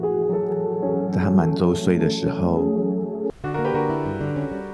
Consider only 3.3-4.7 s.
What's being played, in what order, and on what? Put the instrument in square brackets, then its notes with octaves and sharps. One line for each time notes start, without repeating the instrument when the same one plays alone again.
[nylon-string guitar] D3 [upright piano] D4 F#4
[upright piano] F#4 A#4
[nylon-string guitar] A#3
[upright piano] G4 B4
[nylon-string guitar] D3 [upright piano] F#4 A#4
[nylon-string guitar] E4
G2
D3
C#4
G3